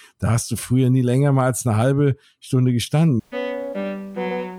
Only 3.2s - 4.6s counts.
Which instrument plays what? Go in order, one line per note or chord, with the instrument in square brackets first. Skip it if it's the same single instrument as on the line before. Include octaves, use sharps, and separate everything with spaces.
[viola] B3 [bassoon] C#4
[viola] G3 [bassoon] D4
[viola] F#3 [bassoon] B3
[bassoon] B3